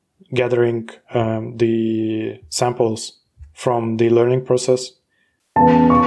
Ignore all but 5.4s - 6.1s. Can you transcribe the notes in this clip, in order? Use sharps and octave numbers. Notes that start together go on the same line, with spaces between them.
E2 C#3 E3 B3 A5
C#6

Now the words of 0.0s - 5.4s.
gathering um, the samples from the learning process.